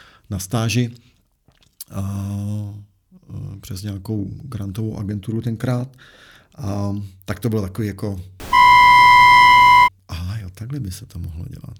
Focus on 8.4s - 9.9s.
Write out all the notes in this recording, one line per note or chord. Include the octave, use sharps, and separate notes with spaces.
B5 C6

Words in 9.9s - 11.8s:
aha, jo, takhle by se to mohlo dělat.